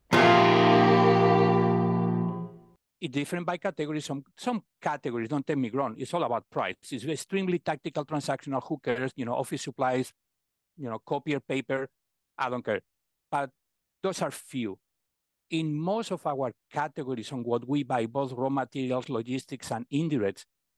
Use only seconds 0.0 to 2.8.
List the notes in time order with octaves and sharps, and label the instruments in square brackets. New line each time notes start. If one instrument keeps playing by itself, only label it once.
[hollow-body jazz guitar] A#2 F4 [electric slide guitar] F3 G#4 E5 [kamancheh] A#3 G4